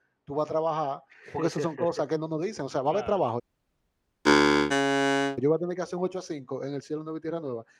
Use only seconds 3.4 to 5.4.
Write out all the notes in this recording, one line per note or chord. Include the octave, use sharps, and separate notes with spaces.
D2
C#3